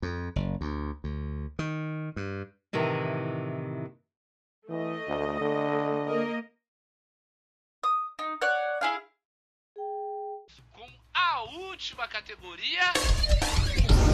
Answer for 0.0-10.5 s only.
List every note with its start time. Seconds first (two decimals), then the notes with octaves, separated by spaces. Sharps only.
0.02 F2
0.36 F#1
0.61 D2
1.04 D2
1.59 D#3
2.16 G2
2.73 A2 C3 D#3 E3 E4
4.69 E3 A3 D#5
5.07 D2
5.41 D3
6.07 A#3 A#4 D#5
7.84 D#6
8.19 D#4
8.42 C#5 D5 F#5 F#6
8.81 E4 G#4 F5
9.76 G#4 G5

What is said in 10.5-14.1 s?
com a última categoria.